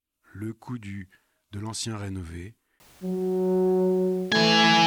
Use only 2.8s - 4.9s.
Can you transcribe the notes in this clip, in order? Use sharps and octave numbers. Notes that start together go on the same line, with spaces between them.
F#3
E3 A3 G#5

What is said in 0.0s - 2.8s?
le coût du, de l'ancien rénové